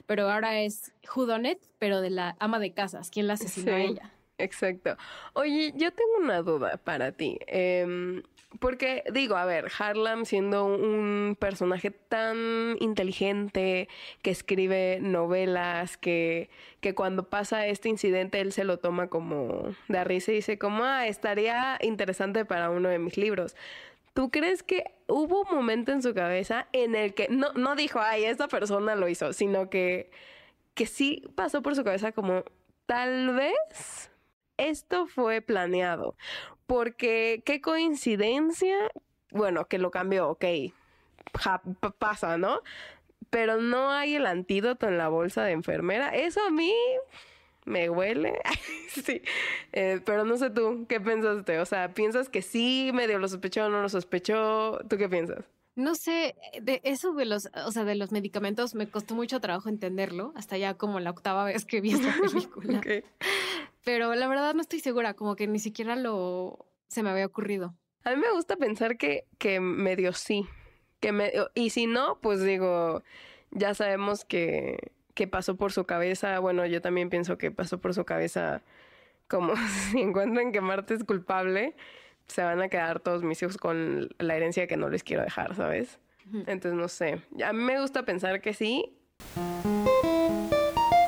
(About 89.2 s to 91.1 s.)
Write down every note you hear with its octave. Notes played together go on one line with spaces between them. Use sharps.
F3
G#3
C5
E4
G#3
D5
A#5
F5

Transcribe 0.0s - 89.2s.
Pero ahora es Judonet, pero de la ama de casas. ¿Quién la asesinó a ella? Exacto. Oye, yo tengo una duda para ti. Em, porque digo, a ver, Harlan siendo un personaje tan inteligente, que escribe novelas, que, que cuando pasa este incidente él se lo toma como de risa y dice como, ah, estaría interesante para uno de mis libros. ¿Tú crees que hubo un momento en su cabeza en el que no, no dijo, ay, esta persona lo hizo, sino que, que sí pasó por su cabeza como, tal vez esto fue planeado. Porque qué coincidencia, bueno, que lo cambió, ok, pasa, ¿no? Pero no hay el antídoto en la bolsa de enfermera. Eso a mí me huele. sí. Eh, pero no sé tú, ¿qué pensaste? O sea, ¿piensas que sí, medio lo sospechó no lo sospechó? ¿Tú qué piensas? No sé, de eso de los, o sea, de los medicamentos me costó mucho trabajo entenderlo, hasta ya como la octava vez que vi esta película. Pero la verdad no estoy segura, como que ni siquiera lo se me había ocurrido. A mí me gusta pensar que, que medio sí. Que me, y si no, pues digo, ya sabemos que, que pasó por su cabeza. Bueno, yo también pienso que pasó por su cabeza como si encuentran que Marta es culpable se van a quedar todos mis hijos con la herencia que no les quiero dejar, ¿sabes? Entonces, no sé. A mí me gusta pensar que sí,